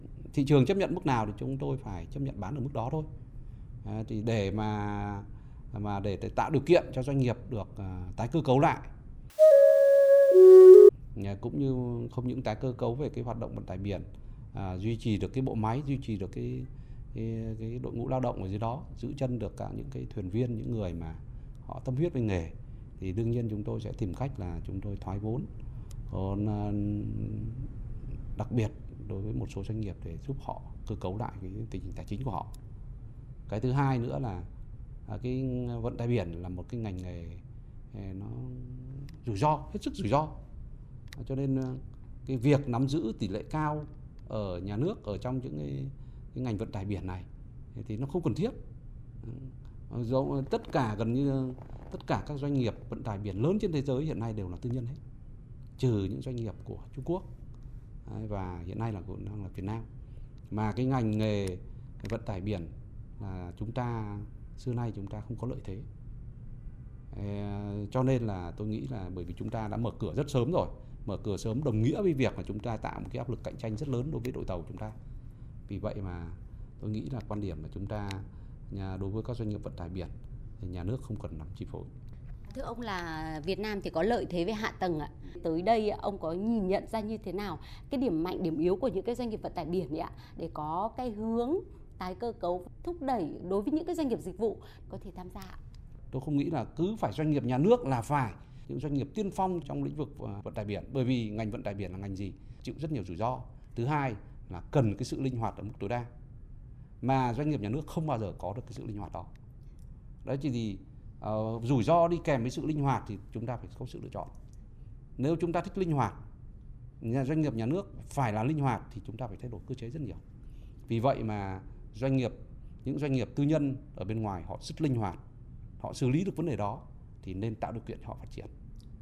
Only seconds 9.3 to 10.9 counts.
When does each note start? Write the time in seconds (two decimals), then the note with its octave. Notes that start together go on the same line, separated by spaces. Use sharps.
9.39 D#5
9.51 C#5
10.33 F#4
10.74 G#4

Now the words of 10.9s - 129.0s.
cũng như không những tái cơ cấu về cái hoạt động vận tải biển à, duy trì được cái bộ máy duy trì được cái cái, cái đội ngũ lao động ở dưới đó giữ chân được cả những cái thuyền viên những người mà họ tâm huyết với nghề thì đương nhiên chúng tôi sẽ tìm cách là chúng tôi thoái vốn. Còn ờ, đặc biệt đối với một số doanh nghiệp để giúp họ cơ cấu lại cái tình hình tài chính của họ. Cái thứ hai nữa là à, cái vận tải biển là một cái ngành nghề ờ, nó rủi ro hết sức rủi ro. À, cho nên ờ, cái việc nắm giữ tỷ lệ cao ở nhà nước ở trong những cái cái ngành vận tải biển này thì nó không cần thiết. Ờ, do tất cả gần như tất cả các doanh nghiệp vận tải biển lớn trên thế giới hiện nay đều là tư nhân hết trừ những doanh nghiệp của Trung Quốc à, và hiện nay là cũng đang là Việt Nam. Mà cái ngành nghề vận tải biển là chúng ta xưa nay chúng ta không có lợi thế. Cho nên là tôi nghĩ là bởi vì chúng ta đã mở cửa rất sớm rồi mở cửa sớm đồng nghĩa với việc là chúng ta tạo một cái áp lực cạnh tranh rất lớn đối với đội tàu chúng ta. Vì vậy mà tôi nghĩ là quan điểm là chúng ta nhà đối với các doanh nghiệp vận tải biển thì nhà nước không cần nắm chi phối. Thưa ông là Việt Nam thì có lợi thế về hạ tầng ạ. Tới đây ông có nhìn nhận ra như thế nào cái điểm mạnh, điểm yếu của những cái doanh nghiệp vận tải biển ạ? Để có cái hướng tái cơ cấu thúc đẩy đối với những cái doanh nghiệp dịch vụ có thể tham gia. Tôi không nghĩ là cứ phải doanh nghiệp nhà nước là phải những doanh nghiệp tiên phong trong lĩnh vực ờ, vận tải biển. Bởi vì ngành vận tải biển là ngành gì? Chịu rất nhiều rủi ro. Thứ hai là cần cái sự linh hoạt ở mức tối đa mà doanh nghiệp nhà nước không bao giờ có được cái sự linh hoạt đó. Đấy chỉ thì uh, ờ, rủi ro đi kèm với sự linh hoạt thì chúng ta phải có sự lựa chọn. Nếu chúng ta thích linh hoạt nhà doanh nghiệp nhà nước phải là linh hoạt thì chúng ta phải thay đổi cơ chế rất nhiều. Vì vậy mà doanh nghiệp những doanh nghiệp tư nhân ở bên ngoài họ rất linh hoạt họ xử lý được vấn đề đó thì nên tạo điều kiện cho họ phát triển.